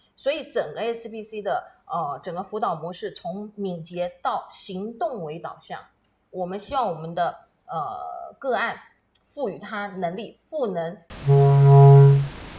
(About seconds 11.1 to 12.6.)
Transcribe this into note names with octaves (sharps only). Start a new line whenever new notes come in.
C#3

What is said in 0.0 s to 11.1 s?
所以整个 SCPC 的呃整个辅导模式从敏捷到行动为导向，我们希望我们的呃个案赋予他能力，赋能